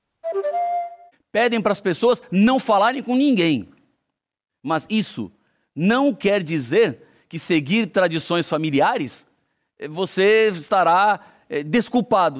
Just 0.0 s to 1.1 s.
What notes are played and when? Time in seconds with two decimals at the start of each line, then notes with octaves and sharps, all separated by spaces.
0.24 E5
0.34 G4
0.43 D5
0.53 F5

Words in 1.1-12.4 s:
pedem para as pessoas não falarem com ninguém. Mas isso não quer dizer que seguir tradições familiares eh, você estará é, desculpado.